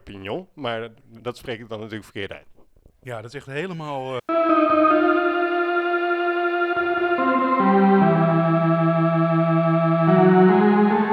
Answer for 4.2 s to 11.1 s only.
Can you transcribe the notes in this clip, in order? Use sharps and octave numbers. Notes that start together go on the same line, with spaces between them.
E4
D#4
D#4
F4
F4
F4
C4
C4
G3
E3
F#3
G#3
A3